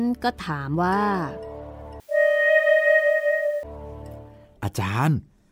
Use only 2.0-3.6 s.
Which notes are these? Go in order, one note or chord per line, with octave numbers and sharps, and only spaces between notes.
D5 D#5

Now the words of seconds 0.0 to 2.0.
ก็ถามว่า